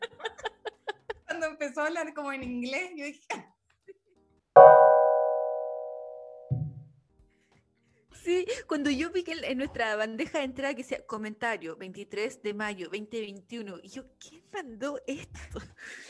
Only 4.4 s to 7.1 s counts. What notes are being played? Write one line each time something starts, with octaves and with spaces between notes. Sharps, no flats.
B4 C#5 D#5 F#5 G5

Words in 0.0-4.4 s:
Cuando empezó a hablar como en inglés, yo dije,